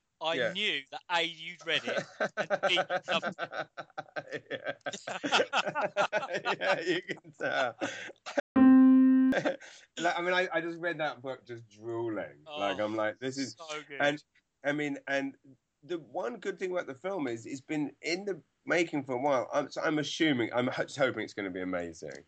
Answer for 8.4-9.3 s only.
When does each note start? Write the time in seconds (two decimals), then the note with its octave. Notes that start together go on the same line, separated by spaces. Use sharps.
8.56 C4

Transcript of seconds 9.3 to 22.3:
like, I mean, I, I just read that book just drooling. like, Oh, I'm like, this is so good. and I mean, and the one good thing about the film is it's been in the making for a while. I'm, so I'm assuming, I'm just hoping it's going to be amazing.